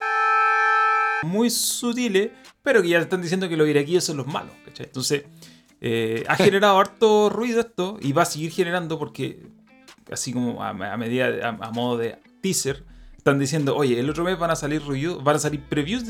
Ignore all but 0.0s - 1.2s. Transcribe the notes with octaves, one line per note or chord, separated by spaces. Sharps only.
A4 G5 G#5